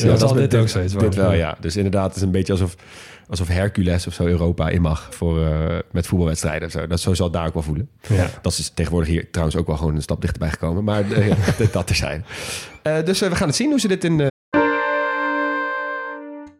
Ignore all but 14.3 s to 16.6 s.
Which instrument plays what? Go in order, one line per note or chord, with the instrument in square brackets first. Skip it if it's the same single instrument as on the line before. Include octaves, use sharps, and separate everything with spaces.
[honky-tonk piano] D4 A#4 [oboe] C5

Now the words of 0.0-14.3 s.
Ja, Ja, dat is dit ook steeds Dit wel, ja. Dus inderdaad, het is een beetje alsof, alsof Hercules of zo Europa in mag voor, eh, met voetbalwedstrijden. of Zo. Dat, zo zal het daar ook wel voelen. Ja. Dat is tegenwoordig hier trouwens ook wel gewoon een stap dichterbij gekomen. Maar eh, ja, dat- dat er zijn. Eh, dus we gaan het zien hoe ze, dit in,